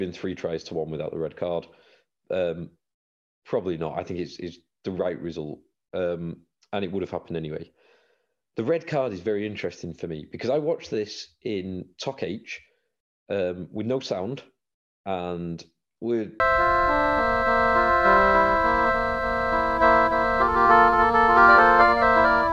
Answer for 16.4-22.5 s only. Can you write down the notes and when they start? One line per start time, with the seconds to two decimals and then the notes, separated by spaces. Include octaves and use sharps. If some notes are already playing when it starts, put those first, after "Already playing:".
Already playing: C5 E5
16.58 F4
16.88 D4
17.17 A#3
17.46 A#3
17.75 F4
18.04 G3
18.34 E4
18.63 A#3
18.93 A#3
19.22 A#3
19.52 E4
19.81 A#3 C5 E5
20.10 A#3 C5 E5
20.40 F4 G4
20.47 A4
20.55 G4
20.69 A#3 A4
20.92 A4
20.98 A#3
21.13 A4
21.28 F4
21.36 G4 A#4
21.48 D5
21.57 A#3 A4 C5
21.79 D5 F5
21.87 A#3
21.96 F5
22.01 C5 E5
22.16 E4
22.24 A#4 D5